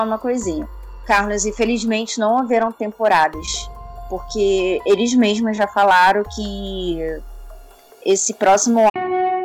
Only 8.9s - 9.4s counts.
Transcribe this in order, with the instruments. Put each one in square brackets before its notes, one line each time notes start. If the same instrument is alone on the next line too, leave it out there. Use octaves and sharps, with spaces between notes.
[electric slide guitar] F#4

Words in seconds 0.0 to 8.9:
uma coisinha. Carlos, infelizmente não haverão temporadas, porque eles mesmos já falaram que esse próximo